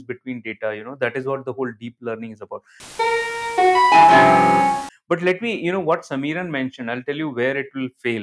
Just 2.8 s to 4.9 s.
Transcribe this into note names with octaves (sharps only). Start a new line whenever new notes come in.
A#4
F#4
B5
G2 E3 G#5
G2 C3 F3 C#4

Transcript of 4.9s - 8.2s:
But let me, you know, what Samiran mentioned, I'll tell you where it will fail.